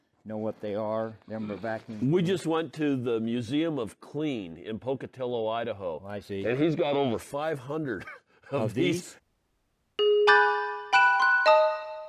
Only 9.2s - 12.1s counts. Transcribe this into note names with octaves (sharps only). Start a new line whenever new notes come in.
G#4
G#5 B5 D6 F#6 G6 A6
G5 B5 F#6 D7 E7
C6 F#6
D#5 A5 D#6